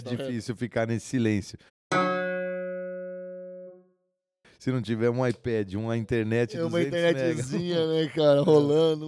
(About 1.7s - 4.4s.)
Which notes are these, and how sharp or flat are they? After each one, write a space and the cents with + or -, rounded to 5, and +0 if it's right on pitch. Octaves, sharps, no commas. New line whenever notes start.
F#3 -25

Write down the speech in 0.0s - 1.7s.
É tá vendo? difícil ficar nesse silêncio.